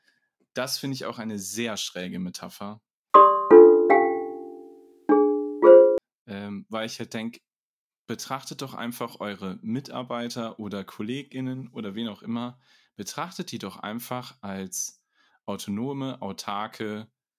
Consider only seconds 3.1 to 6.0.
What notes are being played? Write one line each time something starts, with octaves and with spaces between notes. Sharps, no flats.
G4 D5 C6 D#6
C#4 D4 F4 A4 B4
C#4 G4 F5 G5 G#5
D4 G#4
F4 G#4 B4 C5